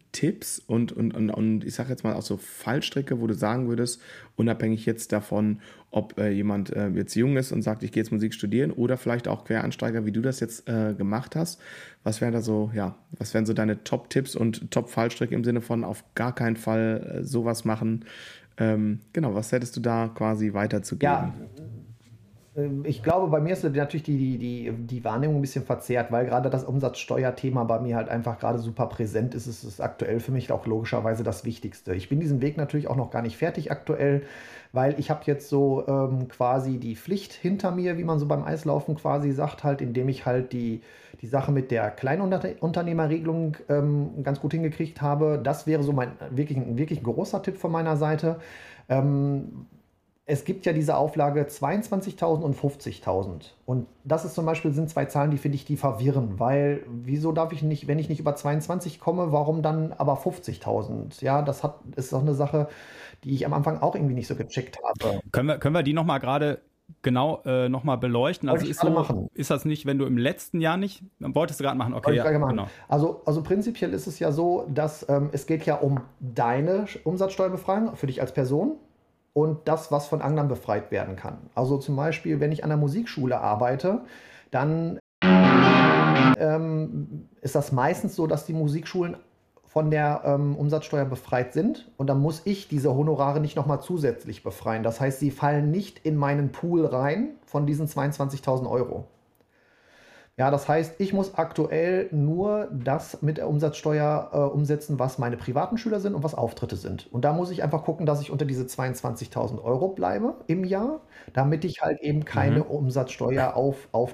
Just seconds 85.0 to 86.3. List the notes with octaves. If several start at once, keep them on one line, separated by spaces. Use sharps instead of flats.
F#2
G2 C3
D#4 G4
D#2
C3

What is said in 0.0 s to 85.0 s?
Tipps und, und, und, und ich sag jetzt mal auch so Fallstricke, wo du sagen würdest, unabhängig jetzt davon, ob äh, jemand äh, jetzt jung ist und sagt, ich gehe jetzt Musik studieren oder vielleicht auch Quereinsteiger, wie du das jetzt äh, gemacht hast. Was wären da so, ja, was wären so deine Top-Tipps und Top-Fallstricke im Sinne von auf gar keinen Fall äh, sowas machen? Ähm, genau, was hättest du da quasi weiterzugeben? Ja, ich glaube, bei mir ist natürlich die, die, die, die Wahrnehmung ein bisschen verzerrt, weil gerade das Umsatzsteuerthema bei mir halt einfach gerade super präsent ist. Es ist aktuell für mich auch logischerweise das Wichtigste. Ich bin diesen Weg natürlich auch noch gar nicht fertig aktuell, weil ich habe jetzt so ähm, quasi die Pflicht hinter mir, wie man so beim Eislaufen quasi sagt, halt, indem ich halt die, die Sache mit der Kleinunternehmerregelung ähm, ganz gut hingekriegt habe. Das wäre so mein wirklich, wirklich großer Tipp von meiner Seite. Ähm, es gibt ja diese Auflage 22.000 und 50.000. Und das ist zum Beispiel, sind zwei Zahlen, die finde ich, die verwirren, weil wieso darf ich nicht, wenn ich nicht über 22 komme, warum dann aber 50.000? Ja, das hat, ist doch eine Sache, die ich am Anfang auch irgendwie nicht so gecheckt habe. Können wir, können wir die nochmal gerade genau äh, nochmal beleuchten? also ist, so, machen. ist das nicht, wenn du im letzten Jahr nicht, wolltest du gerade machen, okay, ja, machen. Genau. Also, also prinzipiell ist es ja so, dass ähm, es geht ja um deine Umsatzsteuerbefreiung für dich als Person und das, was von anderen befreit werden kann. Also zum Beispiel, wenn ich an der Musikschule arbeite, dann